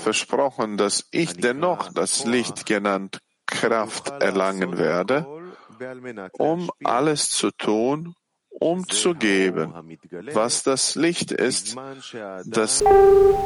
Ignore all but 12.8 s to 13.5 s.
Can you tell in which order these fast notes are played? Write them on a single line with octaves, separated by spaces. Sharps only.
G#4 G5 G4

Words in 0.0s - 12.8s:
versprochen, dass ich dennoch das Licht genannt Kraft erlangen werde, um alles zu tun, um zu geben, was das Licht ist, das